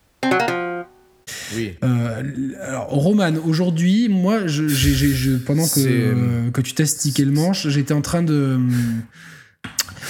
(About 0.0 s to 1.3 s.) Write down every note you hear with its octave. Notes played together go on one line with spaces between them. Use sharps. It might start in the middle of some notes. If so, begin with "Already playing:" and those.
C4
F#3
A#3
F3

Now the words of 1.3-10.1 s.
Oui. euh, alors, Roman, aujourd'hui, moi, je, j'ai- j'ai- je- pendant que, euh, que tu t'astiquais le manche, j'étais en train de.